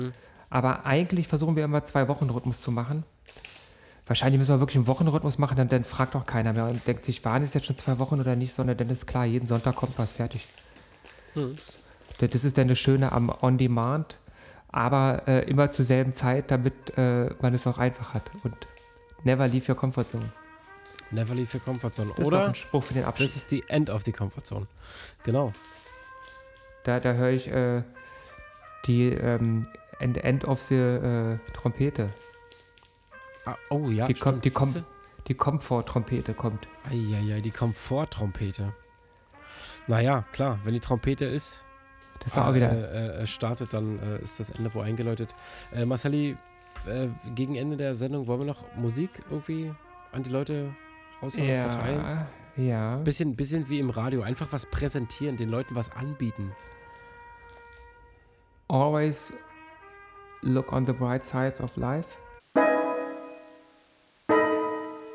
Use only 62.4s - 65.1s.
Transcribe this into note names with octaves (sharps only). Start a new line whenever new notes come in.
C#4 D#4 B4 D#5 E5 G#5
D#4 A4 D#5 B5